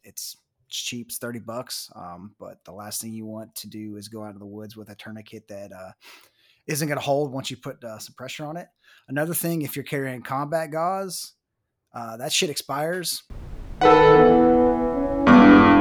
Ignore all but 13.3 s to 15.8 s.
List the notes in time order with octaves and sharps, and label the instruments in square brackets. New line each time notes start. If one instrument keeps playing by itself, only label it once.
[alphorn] D#3 [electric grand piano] A4 B4 F#5
[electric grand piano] E3 [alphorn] B3
[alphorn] C#4
[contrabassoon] E1 [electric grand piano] G2 D6 [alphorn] B3